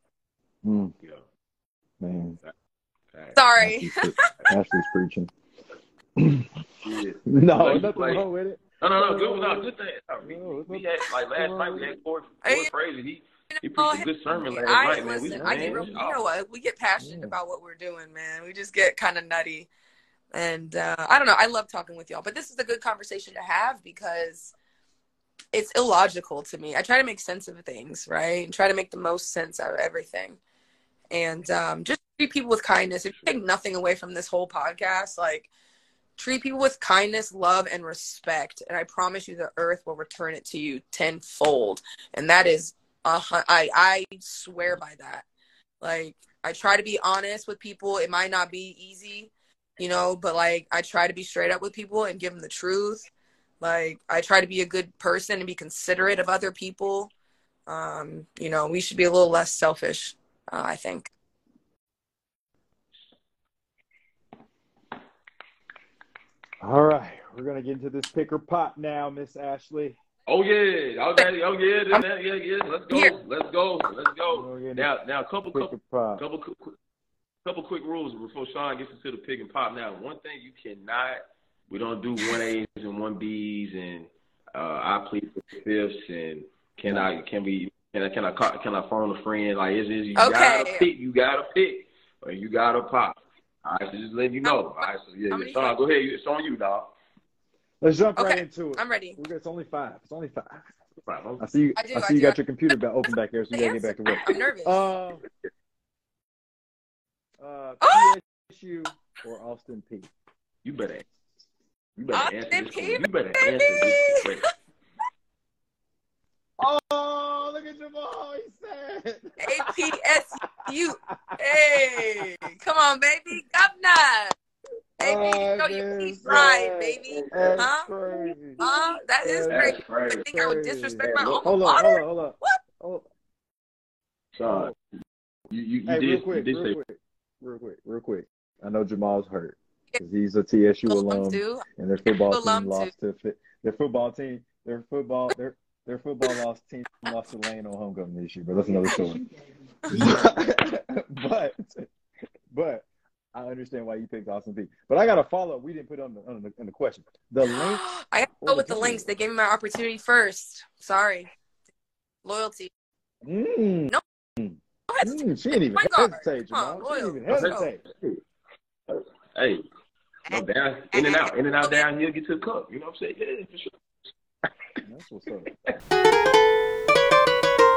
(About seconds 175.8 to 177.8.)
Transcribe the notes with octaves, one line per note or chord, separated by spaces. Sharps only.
F#4 G#4
A4
G#4 A#4
C5
A4 B4
D5
B4 C#5
C5 D5
B4 C#5
B4 C#5
A#4 C5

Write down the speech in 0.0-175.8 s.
Mm, Yeah, man, facts. Sorry. Ashlee's, Ashlee's preaching. Yeah. No, Like- nothing like- wrong with it. No, no, no, good, no, good thing. Uh, we, No, we had like last night we had Ford, Hey. Ford Fraser. He he Oh, preached a good sermon last I night, man. We listen. man, I get real, you know what? We get passionate Yeah. about what we're doing, man. We just get kind of nutty, and uh, I don't know. I love talking with y'all, but this is a good conversation to have because it's illogical to me. I try to make sense of things, right, and try to make the most sense out of everything, and um, just treat people with kindness. If you take nothing away from this whole podcast, like treat people with kindness, love, and respect, and I promise you, the earth will return it to you tenfold, and that is hun- I I swear by that. Like I try to be honest with people. It might not be easy, you know, but like I try to be straight up with people and give them the truth. Like I try to be a good person and be considerate of other people. Um, you know, we should be a little less selfish. Uh, I think. All right, we're gonna get into this pick or pop now, Miss Ashlee. Oh yeah, okay, oh yeah, I'm- yeah, yeah, yeah. Let's go, let's go, let's go. We're gonna get Now, now, a couple, couple, couple, quick- couple quick rules before Shaun gets into the pick and pop. Now, one thing you cannot, we don't do one A's and one B's, and uh, I plead for fifths, and can I, can we, can I, can I, can I phone a friend? Like, is is you gotta pick, you gotta pick, or you gotta pop. All right, so just letting you know. All right, so yeah, yeah. many Shaun, go ahead. It's on you, dog. Let's jump right into it. I'm ready. We're. It's only five. It's only five. I see you. I do, I I see you do. got your computer ba- open back there, so you gotta get back to work. I'm nervous. Uh, uh, Oh! PSU or Austin Peay You better, you better answer this You better answer this. Oh, look at Jamal. He said APSU. hey, come on, baby. Governor. Oh, baby, oh, show your piece right, baby. That's huh? Crazy. Huh? That is crazy. crazy. I think I would disrespect yeah, my own hold father. Hold on, hold on, What? Hold on. So, you, you, you hey, did, real real say. quick, real quick, real quick. I know Jamal's hurt he's a TSU Alum alum, too. and their football Alum team too. lost to their football team. Their football, their their football lost team lost to Lane on homecoming this year, but that's another story. but but I understand why you picked Austin Peay. But I got a follow up. We didn't put on the on the, on the question. The Lynx. I got to go with the Lynx. They gave me my opportunity first. Sorry. Loyalty. Mm, No. Go mm, she didn't even Point guard. hesitate, Come on, Jamal. She didn't even loyal. Let's go. hesitate. Hey, no, down, in and out, in and out, down here, get to the cup. You know what I'm saying? Yeah, for sure. That's what's up.